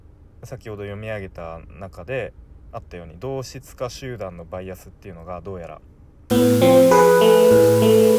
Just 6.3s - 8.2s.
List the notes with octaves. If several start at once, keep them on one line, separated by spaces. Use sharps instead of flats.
A2 B3
F3 C4
F3 G#4 B4
A3
A2
A3